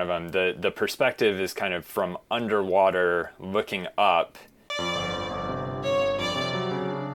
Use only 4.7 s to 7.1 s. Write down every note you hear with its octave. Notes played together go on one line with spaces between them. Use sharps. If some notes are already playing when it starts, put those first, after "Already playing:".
Already playing: D5
F2
G1
F2
G1
C3
G1
G1 C#5
G1
F2 D5
C3
F#3
C#3
D4